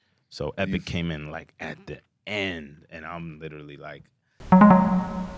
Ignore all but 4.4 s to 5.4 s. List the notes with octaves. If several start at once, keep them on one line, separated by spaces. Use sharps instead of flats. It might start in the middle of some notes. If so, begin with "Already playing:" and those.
F#3
G#3
F#3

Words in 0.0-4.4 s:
So Epic came in like at the end, and I'm literally like,